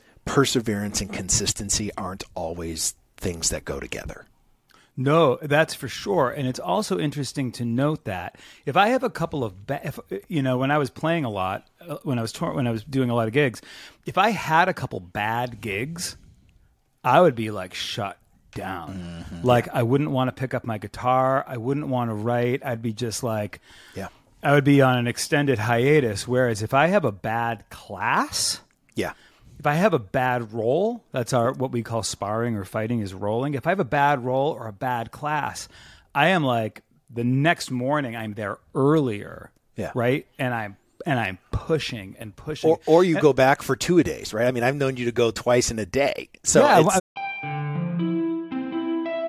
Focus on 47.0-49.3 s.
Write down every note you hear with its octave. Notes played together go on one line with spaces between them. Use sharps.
G5
D3
F3
E4
C4
E4
E5